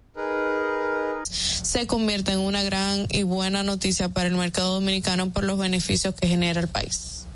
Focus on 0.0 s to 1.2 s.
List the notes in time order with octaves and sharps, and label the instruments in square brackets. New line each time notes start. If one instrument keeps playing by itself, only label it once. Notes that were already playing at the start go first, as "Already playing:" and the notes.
[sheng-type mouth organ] D#4 G#4 A#4 B4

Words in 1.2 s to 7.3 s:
se convierte en una gran y buena noticia para el mercado dominicano por los beneficios que genera el país.